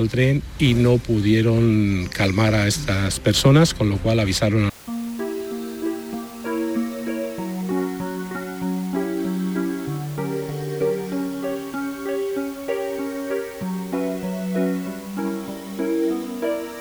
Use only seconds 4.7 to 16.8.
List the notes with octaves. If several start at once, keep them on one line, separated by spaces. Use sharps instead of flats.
A#3
E4 G4
A#3
E4 G4
A#3
E4 A#4 C#5
A#3
E4 A#4 C#5
F#3
C#4 F#4
F#3
C#4 F#4
F#3
C#4 E4 G4
F#3
C#4 E4 G4
D3
F#3 C#4 G4 A#4
D3
F#3 C#4 G4 A#4
C#4
G4 C#5
C#4
G4 C#5
C#4
G4 A#4 C#5
C#4
G4 A#4 C#5
F#3
C#4 F#4 B4 E5
F#3
C#4 F#4 B4 E5
G3
C#4 E4 A#4
G3
C#4 E4 A#4
B3
E4 A#4 D5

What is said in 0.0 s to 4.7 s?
el tren, y no pudieron calmar a estas personas, con lo cual avisaron a